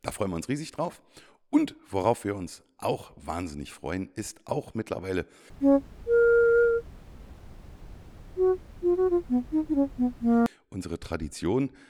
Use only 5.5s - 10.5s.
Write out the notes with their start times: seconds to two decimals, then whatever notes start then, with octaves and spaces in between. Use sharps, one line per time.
5.62 C#4
6.08 A#4
8.38 F#4
8.83 F4
8.97 F#4
9.10 F4
9.29 B3
9.52 D#4
9.69 D#4
9.75 C#4
9.98 B3
10.22 A#3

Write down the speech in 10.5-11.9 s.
unsere Tradition,